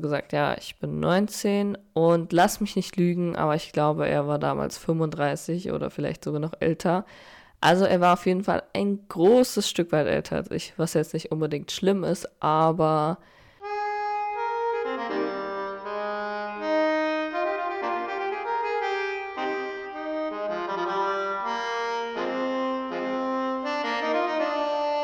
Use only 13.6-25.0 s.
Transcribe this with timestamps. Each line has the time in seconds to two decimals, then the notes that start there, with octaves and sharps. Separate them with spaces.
13.61 G#4
14.36 A#4
14.72 G#4
14.85 C4
14.97 A#3
15.09 C3 D#3 G3
15.84 G#3
16.58 D#4
17.33 F4
17.45 G4
17.58 F4
17.70 G4
17.82 A#3 D4 F4
18.08 G4
18.19 G4
18.31 G#4
18.45 A#4
18.63 G#4
18.82 G4
19.37 C4 D#4 G4
19.94 D#4
20.31 G#3
20.48 F3
20.67 G3
20.76 F3
20.86 G3
21.42 A#3
22.16 F3 G#3 C4
22.91 F3 G#3 C4
23.64 D4
23.84 A#3
24.02 D#4
24.14 F4
24.27 D#4
24.39 D4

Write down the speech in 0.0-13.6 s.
gesagt, ja, ich bin 19 und lass mich nicht lügen, aber ich glaube, er war damals 35 oder vielleicht sogar noch älter. Also er war auf jeden Fall ein großes Stück weit älter als ich, was jetzt nicht unbedingt schlimm ist, aber